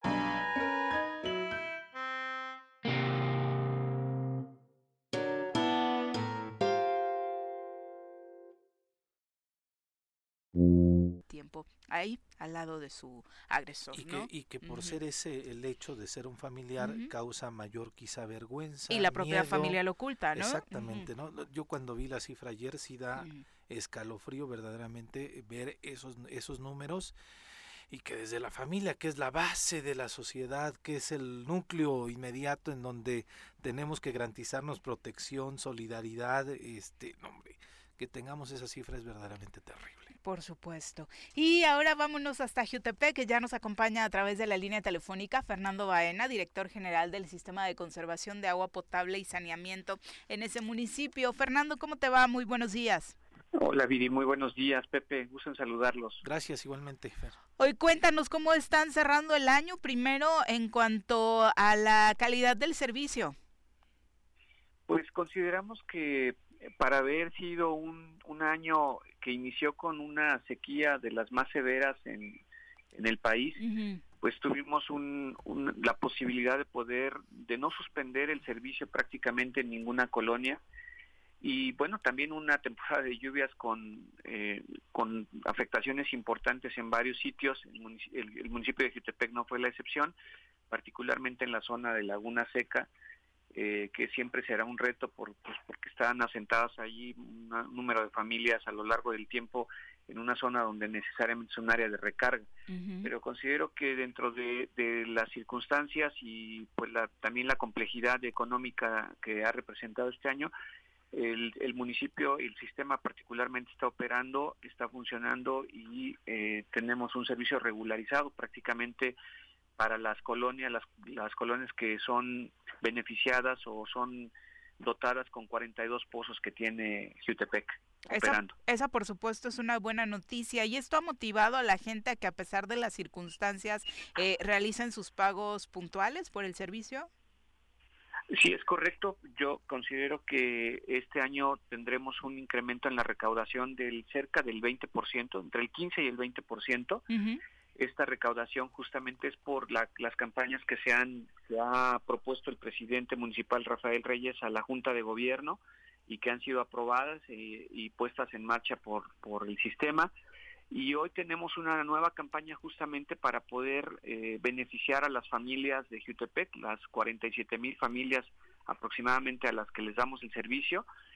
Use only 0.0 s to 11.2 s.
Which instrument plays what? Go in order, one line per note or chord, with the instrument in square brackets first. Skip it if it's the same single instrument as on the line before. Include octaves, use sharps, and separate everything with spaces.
[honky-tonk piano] B1 G2 [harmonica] B4 G#5 A#5
[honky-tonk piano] C#4 A#4
D#4 G#6
[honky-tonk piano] F#3 F#7 [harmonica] E4
[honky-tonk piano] G6
[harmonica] C4
[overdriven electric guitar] C3 A#3
[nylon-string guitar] D3 A#4 [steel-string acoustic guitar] F#3
[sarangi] B3 [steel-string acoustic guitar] D4 [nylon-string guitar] E4
[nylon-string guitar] A2 A3 [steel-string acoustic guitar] A#4
[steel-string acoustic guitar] F4 G4 A#4 C5 F5
[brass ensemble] F2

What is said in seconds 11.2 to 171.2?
tiempo ahí al lado de su agresor. Y que, y que por ser ese el hecho de ser un familiar causa mayor quizá vergüenza. Y la propia familia lo oculta, ¿no? Exactamente, ¿no? Yo cuando vi la cifra ayer sí da escalofrío verdaderamente ver esos, esos números y que desde la familia, que es la base de la sociedad, que es el núcleo inmediato en donde tenemos que garantizarnos protección, solidaridad, este, nombre, que tengamos esa cifra es verdaderamente terrible. Por supuesto. Y ahora vámonos hasta Jutepec, que ya nos acompaña a través de la línea telefónica Fernando Baena, director general del Sistema de Conservación de Agua Potable y Saneamiento en ese municipio. Fernando, ¿cómo te va? Muy buenos días. Hola Viri, muy buenos días. Pepe, gusto en saludarlos. Gracias, igualmente, Fer. Hoy cuéntanos cómo están cerrando el año, primero en cuanto a la calidad del servicio. Pues consideramos que para haber sido un, un año que inició con una sequía de las más severas en, en el país, pues tuvimos un, la posibilidad de poder, de no suspender el servicio prácticamente en ninguna colonia, y bueno, también una temporada de lluvias con, eh, con afectaciones importantes en varios sitios. El, municipio de Jutepec no fue la excepción, particularmente en la zona de Laguna Seca, eh, que siempre será un reto por, pues, porque están asentadas allí un número de familias a lo largo del tiempo en una zona donde necesariamente es un área de recarga. Pero considero que dentro de, de, las circunstancias y pues la, también la complejidad económica que ha representado este año, el, el, municipio, el sistema particularmente está operando, está funcionando y eh, tenemos un servicio regularizado prácticamente para las colonias, las, las colonias que son beneficiadas o son dotadas con 42 pozos que tiene Jutepec. Operando. Esa, esa, por supuesto, es una buena noticia y esto ha motivado a la gente a que a pesar de las circunstancias eh, realicen sus pagos puntuales por el servicio. Sí, es correcto. Yo considero que este año tendremos un incremento en la recaudación del cerca del 20%, entre el 15 y el 20%. Esta recaudación justamente es por las campañas que se han se ha propuesto el presidente municipal Rafael Reyes a la Junta de Gobierno y que han sido aprobadas y, y puestas en marcha por por el sistema y hoy tenemos una nueva campaña justamente para poder eh, beneficiar a las familias de Jutepec, las 47 mil familias aproximadamente a las que les damos el servicio,